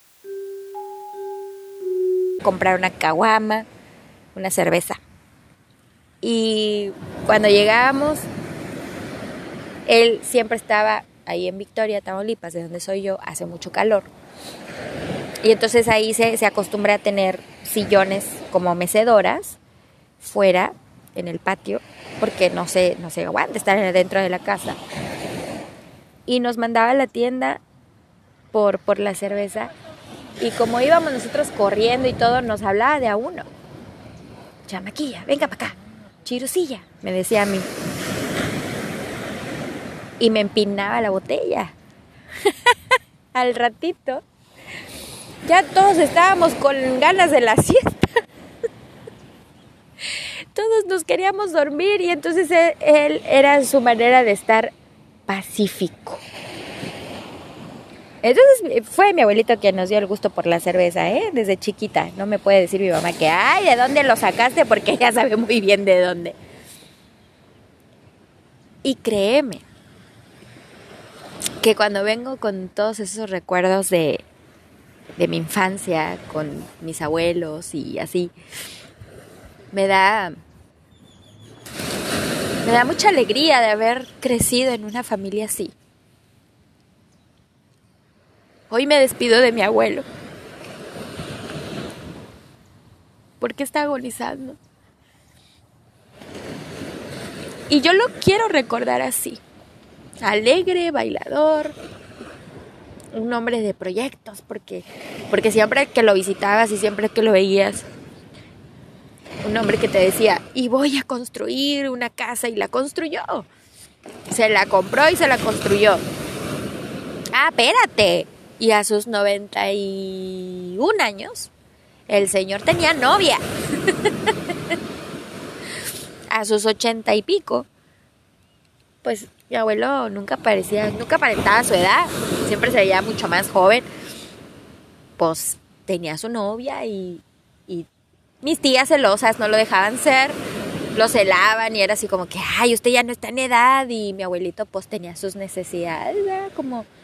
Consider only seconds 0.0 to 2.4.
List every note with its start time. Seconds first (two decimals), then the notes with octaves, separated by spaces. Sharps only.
0.24 G4
0.75 G#5
1.13 G4
1.81 F#4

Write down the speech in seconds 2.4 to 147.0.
comprar una caguama, una cerveza. Y cuando llegábamos, él siempre estaba ahí en Victoria, Tamaulipas, de donde soy yo, hace mucho calor. Y entonces ahí se, se acostumbra a tener sillones como mecedoras fuera en el patio porque no se, no se aguanta estar dentro de la casa. Y nos mandaba a la tienda por, por la cerveza y como íbamos nosotros corriendo y todo, nos hablaba de a uno. Chamaquilla, venga para acá. Chirusilla, me decía a mí y me empinaba la botella. Al ratito, ya todos estábamos con ganas de la siesta. Todos nos queríamos dormir y entonces él, era su manera de estar pacífico. Entonces fue mi abuelito quien nos dio el gusto por la cerveza, ¿eh? Desde chiquita. No me puede decir mi mamá que, ay, ¿de dónde lo sacaste? Porque ella sabe muy bien de dónde. Y créeme, que cuando vengo con todos esos recuerdos de, de mi infancia, con mis abuelos y así, me da, me da mucha alegría de haber crecido en una familia así. Hoy me despido de mi abuelo. Porque está agonizando. Y yo lo quiero recordar así alegre, bailador, un hombre de proyectos, porque, porque siempre que lo visitabas y siempre que lo veías, un hombre que te decía, y voy a construir una casa y la construyó. Se la compró y se la construyó. Ah, espérate. Y a sus 91 años, el señor tenía novia. a sus ochenta y pico, pues mi abuelo nunca parecía, nunca aparentaba su edad, siempre se veía mucho más joven. Pues tenía su novia y mis tías celosas no lo dejaban ser, lo celaban y era así como que, ay, usted ya no está en edad y mi abuelito pues tenía sus necesidades, Como,